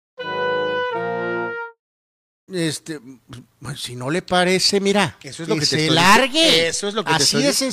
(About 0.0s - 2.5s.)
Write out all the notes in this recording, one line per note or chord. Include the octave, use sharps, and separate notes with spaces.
G#2 D#3 F#3 B4
A#2 F3 A#4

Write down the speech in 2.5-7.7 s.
Este, pues, si no le parece, mira, Eso es lo que te se estoy largue. diciendo. Eso es lo que te Así estoy de diciendo.